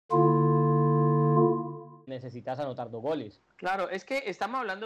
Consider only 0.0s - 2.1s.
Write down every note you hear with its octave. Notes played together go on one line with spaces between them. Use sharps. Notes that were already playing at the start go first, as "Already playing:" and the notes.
D3 A#3 E4 F4